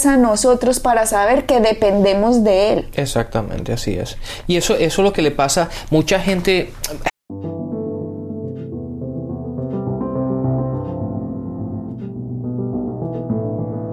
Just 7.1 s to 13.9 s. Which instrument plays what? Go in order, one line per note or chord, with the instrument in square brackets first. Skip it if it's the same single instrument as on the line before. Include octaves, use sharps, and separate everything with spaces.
[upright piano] G2
E3
G1
A3
G2
E3
G1
A3
C3
E3
E2
B3
C3
E3
E2
B3
C3
G3
C2
C4
C3
G3
C2
C4
G2
F3
A1
A1
G2
F3
A1
A1
B2
G3
B1
B1
B2
G3
B1
B1
E3
B3
A2
D4
E3
B3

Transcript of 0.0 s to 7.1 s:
a nosotros para saber que dependemos de Él. Exactamente, así es. Y eso, eso es lo que le pasa. Mucha gente,